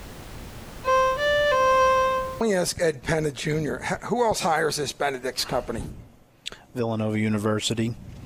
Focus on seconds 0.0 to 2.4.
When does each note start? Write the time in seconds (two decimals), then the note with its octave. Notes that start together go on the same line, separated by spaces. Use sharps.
0.85 C5
1.18 D5
1.51 C5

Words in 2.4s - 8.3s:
me ask Ed Penna Jr. Who else hires this Benedict's company? Villanova University,